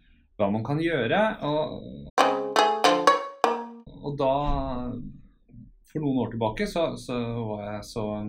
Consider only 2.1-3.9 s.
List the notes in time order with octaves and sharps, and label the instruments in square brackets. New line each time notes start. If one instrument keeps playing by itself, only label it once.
[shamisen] C#3 G#3 C4
A3 G#4
D3 F3
C#5
A#3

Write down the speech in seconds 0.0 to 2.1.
hva man kan gjøre. Og,